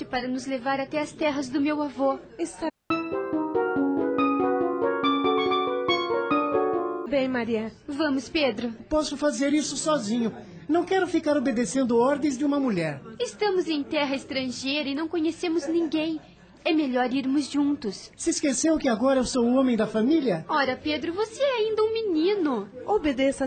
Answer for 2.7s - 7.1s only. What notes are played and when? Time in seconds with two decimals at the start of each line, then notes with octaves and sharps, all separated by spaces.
2.90 E4 E6
3.12 G4 C5
3.33 D#4
3.55 F#4 A#4
3.76 C#4
3.97 E4 G#4 B4
4.18 C#4 D#6
4.40 F#4 B4
4.61 F4
4.82 A#4 C#5
5.03 C#4 D6
5.24 F#4 A4 D6
5.38 C#6
5.46 F#4 D6
5.67 B4
5.88 F4 C#6
6.10 A#4 C#5
6.31 D4 D#6
6.52 F#4 A4 C#5
6.73 F4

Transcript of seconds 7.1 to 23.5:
bem, Maria. Vamos, Pedro. Posso fazer isso sozinho. Não quero ficar obedecendo ordens de uma mulher. Estamos em terra estrangeira e não conhecemos ninguém. É melhor irmos juntos. Se esqueceu que agora eu sou o homem da família? Ora, Pedro, você é ainda um menino. Obedeça